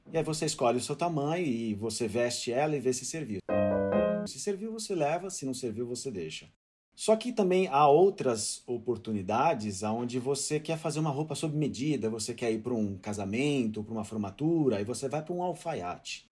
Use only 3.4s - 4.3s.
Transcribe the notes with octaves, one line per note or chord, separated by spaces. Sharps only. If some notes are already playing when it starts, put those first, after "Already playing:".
G2 C5 D#5
B4 D5
F3 G#3 C5 D#5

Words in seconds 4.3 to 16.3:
Se serviu, você leva, se não serviu, você deixa. Só que também há outras oportunidades onde você quer fazer uma roupa sob medida, você quer ir para um casamento, para uma formatura, e você vai para um alfaiate.